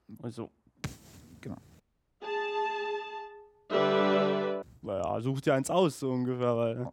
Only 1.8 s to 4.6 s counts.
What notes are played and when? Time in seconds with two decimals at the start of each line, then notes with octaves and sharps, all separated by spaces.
2.23 G#4 A5
3.72 D3 G3 B4 D5 E5